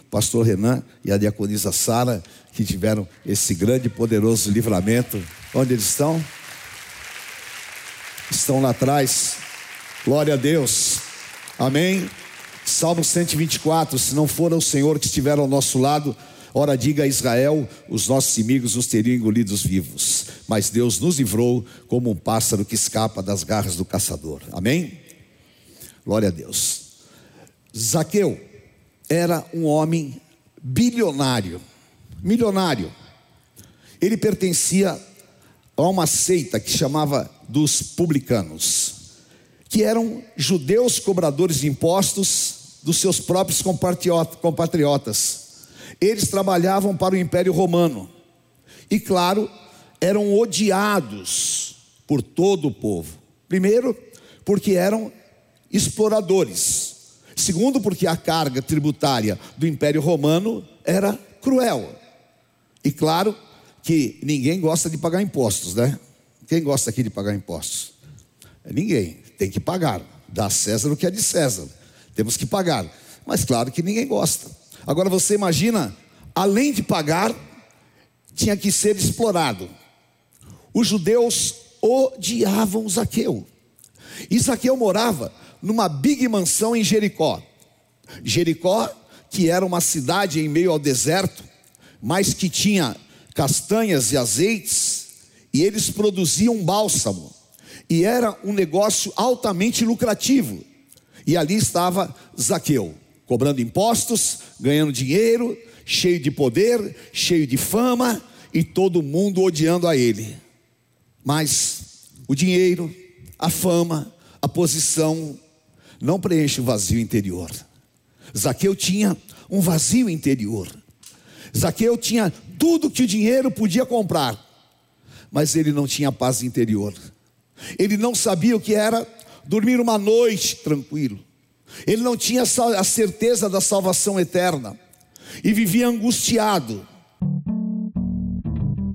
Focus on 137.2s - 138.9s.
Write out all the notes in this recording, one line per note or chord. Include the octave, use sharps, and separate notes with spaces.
D3 F#3
F#3 A3
D1 F#3 A#3
D1 D#2 A2
F#1 A#2 D3 G3
E1 G3